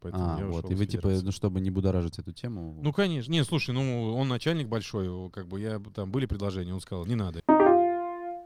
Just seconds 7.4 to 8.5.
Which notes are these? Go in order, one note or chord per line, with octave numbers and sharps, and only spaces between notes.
D#4
G4
F4